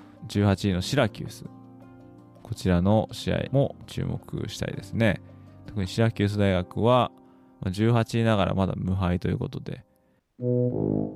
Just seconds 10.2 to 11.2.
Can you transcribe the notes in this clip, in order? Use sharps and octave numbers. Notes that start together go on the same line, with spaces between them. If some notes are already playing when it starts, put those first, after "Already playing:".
B2
G#1